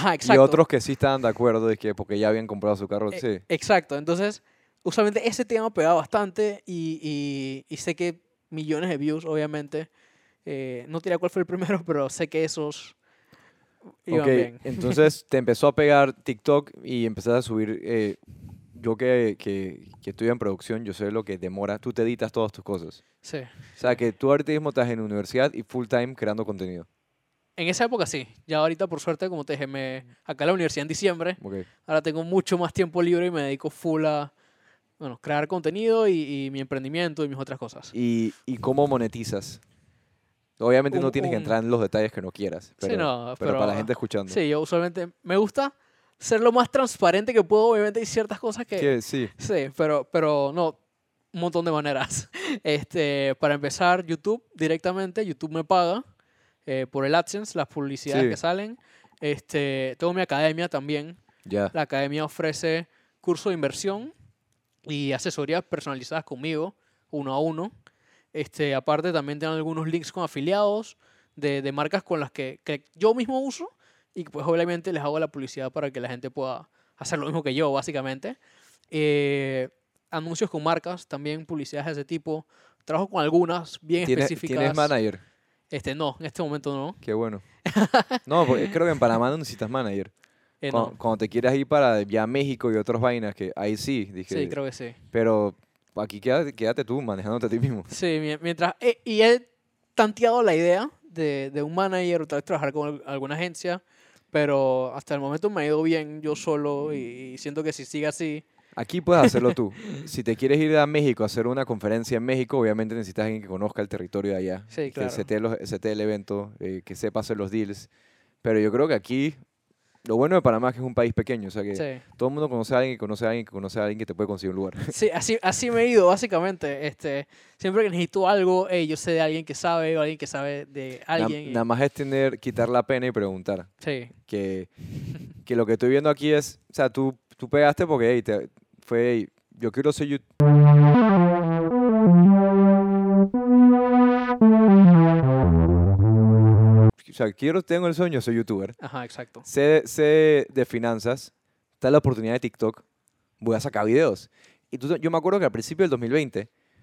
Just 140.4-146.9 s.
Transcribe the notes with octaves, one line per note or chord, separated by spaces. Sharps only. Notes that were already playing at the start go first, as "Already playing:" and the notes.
Already playing: D3
B3
A3
G3
F3
E3
B3
A3
F3
G3
B3
A3
G3
F3
E3
C3
F2
E2
F2
G2
G2
A2
G2
A2